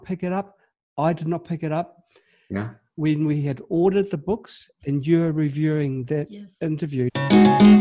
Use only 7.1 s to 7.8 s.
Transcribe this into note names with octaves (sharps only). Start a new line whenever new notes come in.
C#3
G#3 D#4 F#4
C#3
G#3 D#4 F#4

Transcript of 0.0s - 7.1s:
pick it up. I did not pick it up. Yeah. When we had ordered the books and you were reviewing that yes. interview